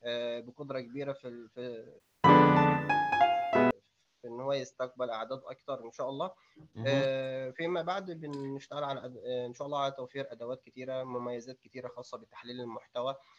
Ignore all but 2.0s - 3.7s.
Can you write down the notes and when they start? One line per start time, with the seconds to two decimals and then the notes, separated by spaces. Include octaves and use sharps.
2.24 F2 D3 G#3 B3 D4 B5
2.56 A5
2.89 G#5
3.12 G#5
3.21 F5
3.53 B2 G#3 B3 E5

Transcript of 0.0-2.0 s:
بقدرة كبيرة في